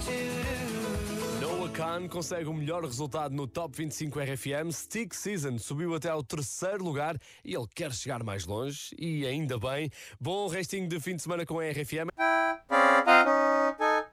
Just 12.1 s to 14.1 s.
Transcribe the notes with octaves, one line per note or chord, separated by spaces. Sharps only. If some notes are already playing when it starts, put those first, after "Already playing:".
E4 G5
C4 C#4 G#4 D5 F5 B5
C4 F4 D#5 F5 F#5 A#5
C#4 D#4
D#4 A4 G#5